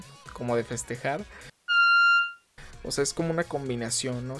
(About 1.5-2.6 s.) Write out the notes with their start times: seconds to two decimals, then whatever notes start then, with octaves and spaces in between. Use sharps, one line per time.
1.70 F6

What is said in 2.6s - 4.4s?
O sea, es como una combinación, ¿no?